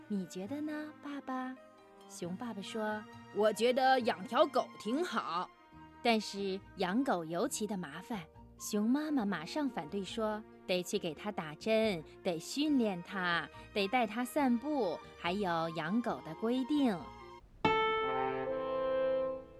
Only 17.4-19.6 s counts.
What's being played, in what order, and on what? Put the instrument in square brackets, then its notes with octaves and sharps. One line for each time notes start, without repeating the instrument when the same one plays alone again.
[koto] A4
[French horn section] C3
E3 C4 C5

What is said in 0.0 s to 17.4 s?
你觉得呢，爸爸？”熊爸爸说：“我觉得养条狗挺好。”但是养狗尤其的麻烦，熊妈妈马上反对说：“得去给它打针，得训练它，得带它散步，还有养狗的规定。”